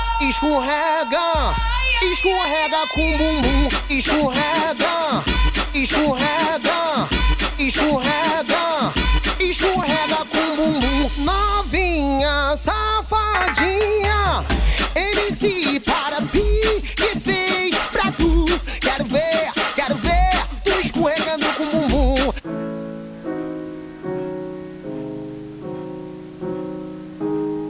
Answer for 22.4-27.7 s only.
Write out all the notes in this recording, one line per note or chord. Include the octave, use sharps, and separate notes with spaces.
E3 A3 C#4
E3 C4 D#4 F#4
D#3 F#3 C#4 F#4
C3 D#3 G#3 C4
D#3 F#3 C4 F#4
D#3 F#3 C4 F#4
D#3 G#3 D#4 G#4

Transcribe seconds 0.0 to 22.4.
escorrega, escorrega com bumbum, escorrega, escorrega, escorrega, escorrega escorrega com o bumbum. Novinha, safadinha, MC para pi, que fez pra tu. Quero ver, quero ver, tu escorregando com o bumbum.